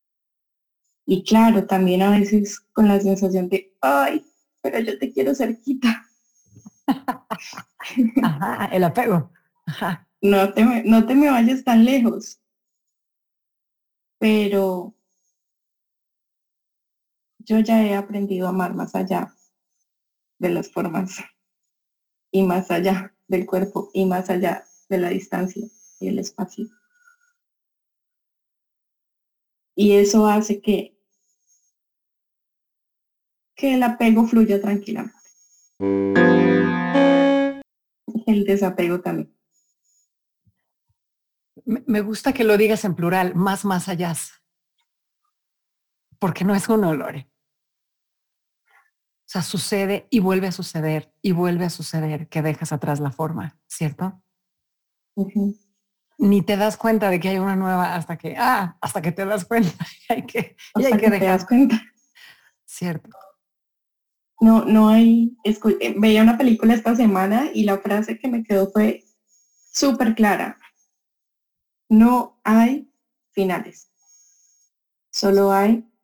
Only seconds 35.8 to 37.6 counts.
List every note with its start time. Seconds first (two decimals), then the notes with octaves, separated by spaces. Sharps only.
35.81 G2
36.16 F3 B3 G#6
36.94 C#4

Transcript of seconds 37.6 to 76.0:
El desapego también. Me gusta que lo digas en plural, más, más allá. Porque no es un olor. O sea, sucede y vuelve a suceder y vuelve a suceder que dejas atrás la forma, ¿cierto? Ni te das cuenta de que hay una nueva hasta que, ah, hasta que te das cuenta y hay que, y hay que, dejar. cuenta. Cierto. No, no hay, eh, veía una película esta semana y la frase que me quedó fue súper clara. No hay finales. Solo hay